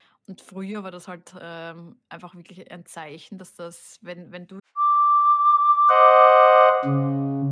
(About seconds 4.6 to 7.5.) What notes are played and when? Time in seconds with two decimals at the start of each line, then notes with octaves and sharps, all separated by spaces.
4.77 D6
5.89 C5 D#5 F#5
6.85 C#3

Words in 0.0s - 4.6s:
Und früher war das halt ähm, einfach wirklich ein Zeichen, dass das, wenn, wenn du